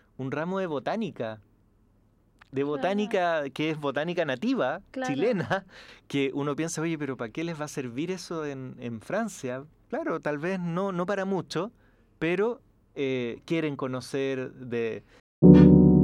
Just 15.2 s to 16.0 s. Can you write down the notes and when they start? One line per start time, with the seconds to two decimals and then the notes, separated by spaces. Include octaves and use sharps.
15.42 D#2 D3 F#3 B3